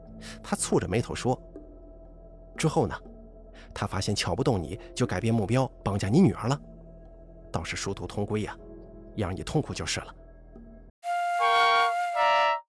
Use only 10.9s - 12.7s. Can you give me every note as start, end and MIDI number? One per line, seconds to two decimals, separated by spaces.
11.04 12.42 77
11.40 11.88 70
11.40 11.88 79
11.40 11.88 85
12.16 12.54 74
12.16 12.54 76
12.16 12.54 82